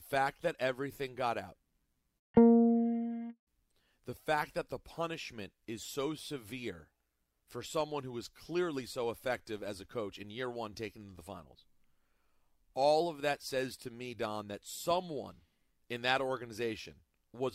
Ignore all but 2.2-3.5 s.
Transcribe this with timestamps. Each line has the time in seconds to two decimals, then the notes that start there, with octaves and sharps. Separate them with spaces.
2.37 A#3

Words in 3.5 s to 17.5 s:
The fact that the punishment is so severe for someone who was clearly so effective as a coach in year one taking to the finals. All of that says to me, Don, that someone in that organization was